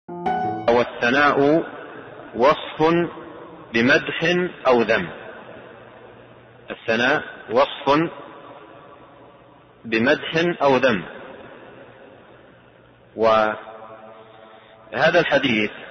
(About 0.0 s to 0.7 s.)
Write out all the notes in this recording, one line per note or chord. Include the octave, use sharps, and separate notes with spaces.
F3
G#3 F#5
A2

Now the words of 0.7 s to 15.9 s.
والثناء وصف بمدح أو ذم. الثناء وصف بمدح أو ذم. وهذا الحديث